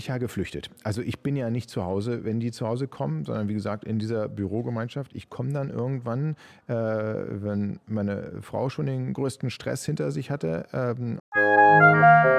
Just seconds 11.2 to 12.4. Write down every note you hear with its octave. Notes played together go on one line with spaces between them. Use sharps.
G#2 G#5
G#5
D#3
F5
A#3
F5
C3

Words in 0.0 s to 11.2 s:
ich ja geflüchtet. Also ich bin ja nicht zu Hause, wenn die zu Hause kommen, sondern wie gesagt in dieser Bürogemeinschaft. Ich komme dann irgendwann, äh, wenn meine Frau schon den größten Stress hinter sich hatte ähm,